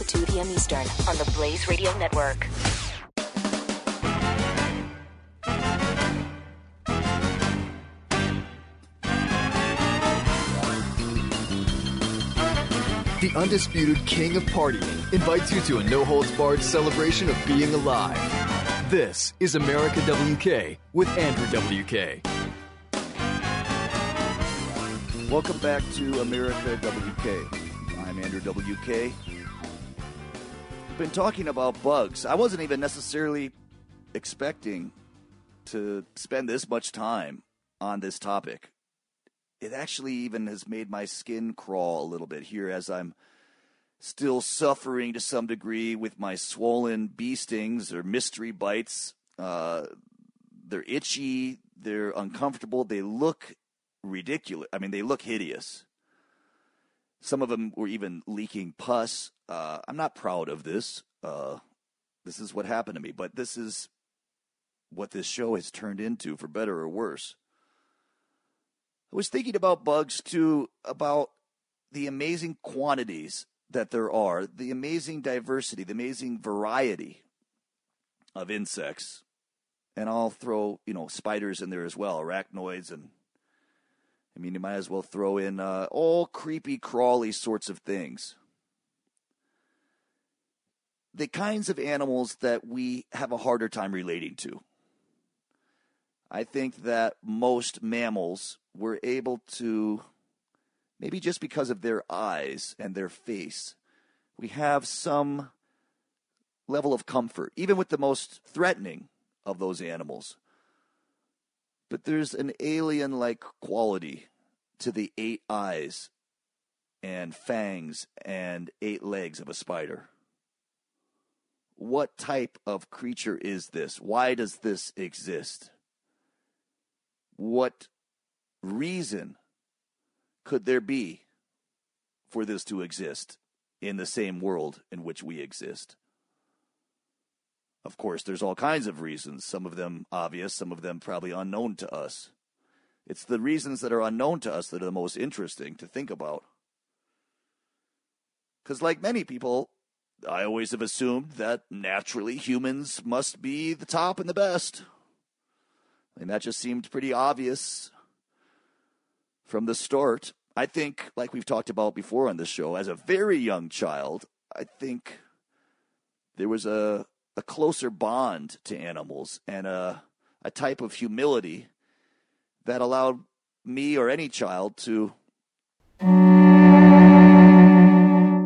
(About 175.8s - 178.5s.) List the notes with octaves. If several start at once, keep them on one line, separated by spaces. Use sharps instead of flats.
F#3 D4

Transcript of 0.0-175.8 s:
2 p.m. Eastern on the Blaze Radio Network. The undisputed king of partying invites you to a no holds barred celebration of being alive. This is America WK with Andrew WK. Welcome back to America WK. I'm Andrew WK. We've been talking about bugs. I wasn't even necessarily expecting to spend this much time on this topic. It actually even has made my skin crawl a little bit here as I'm still suffering to some degree with my swollen bee stings or mystery bites. Uh, they're itchy, they're uncomfortable, they look ridiculous. I mean, they look hideous. Some of them were even leaking pus. Uh, I'm not proud of this. Uh, this is what happened to me, but this is what this show has turned into, for better or worse. I was thinking about bugs too, about the amazing quantities that there are, the amazing diversity, the amazing variety of insects. And I'll throw, you know, spiders in there as well, arachnoids and I mean, you might as well throw in uh, all creepy, crawly sorts of things. The kinds of animals that we have a harder time relating to. I think that most mammals were able to, maybe just because of their eyes and their face, we have some level of comfort, even with the most threatening of those animals but there's an alien like quality to the eight eyes and fangs and eight legs of a spider. What type of creature is this? Why does this exist? What reason could there be for this to exist in the same world in which we exist? Of course, there's all kinds of reasons, some of them obvious, some of them probably unknown to us. It's the reasons that are unknown to us that are the most interesting to think about. Because, like many people, I always have assumed that naturally humans must be the top and the best. I mean, that just seemed pretty obvious from the start. I think, like we've talked about before on this show, as a very young child, I think there was a a closer bond to animals and a, a type of humility that allowed me or any child to